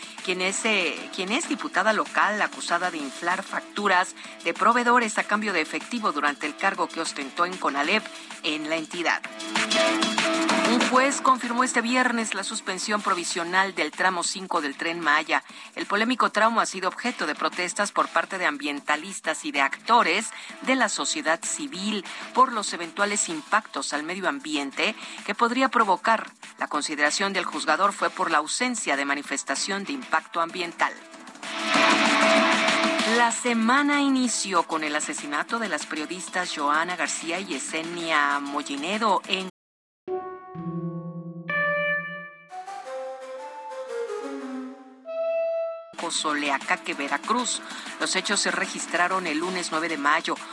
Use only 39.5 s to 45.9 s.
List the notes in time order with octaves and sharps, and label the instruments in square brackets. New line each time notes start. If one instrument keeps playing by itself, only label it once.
[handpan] F#4
E3 F3
[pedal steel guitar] D5
[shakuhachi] F#5
G5
C5
C5
A5
C5
A#4
G#4
C#4
C4
[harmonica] E5